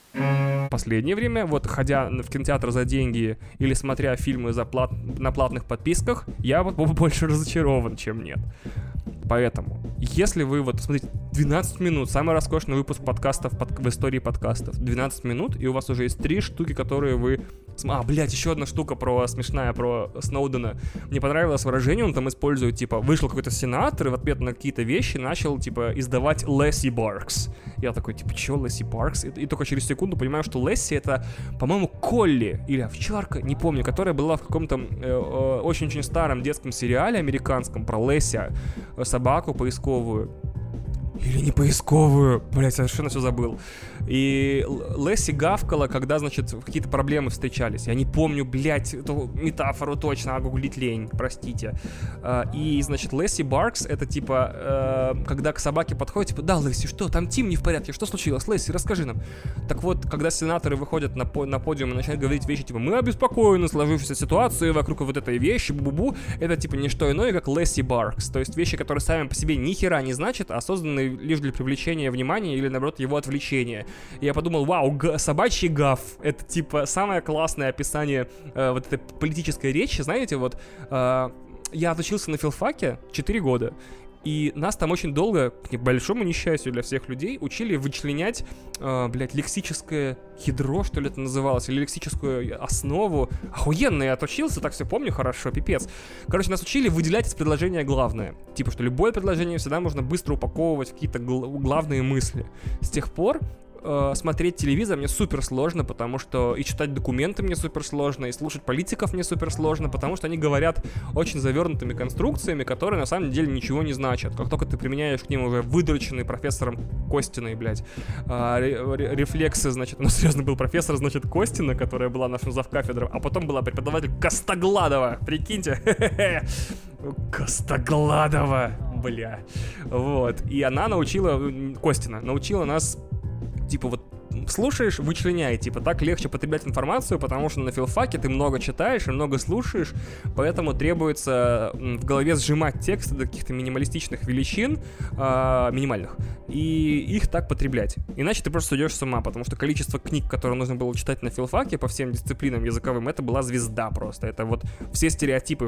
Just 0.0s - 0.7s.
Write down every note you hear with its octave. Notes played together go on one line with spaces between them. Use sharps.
C#3